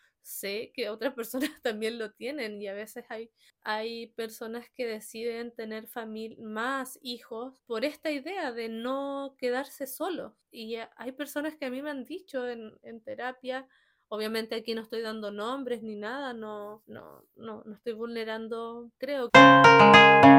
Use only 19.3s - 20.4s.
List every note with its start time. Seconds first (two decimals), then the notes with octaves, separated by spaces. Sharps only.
19.34 C#3 C5
19.64 A#4
19.79 G#3
19.94 G#4
20.23 C#3